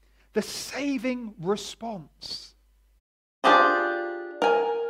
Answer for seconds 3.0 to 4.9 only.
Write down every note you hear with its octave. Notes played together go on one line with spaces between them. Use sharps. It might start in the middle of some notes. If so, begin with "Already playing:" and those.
D4 F4 G4 G#4 C5
A#4 G#5